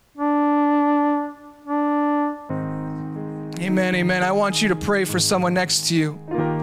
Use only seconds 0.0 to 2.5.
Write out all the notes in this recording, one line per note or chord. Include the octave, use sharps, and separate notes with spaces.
D4
D4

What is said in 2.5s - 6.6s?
Amen, amen. I want you to pray for someone next to you,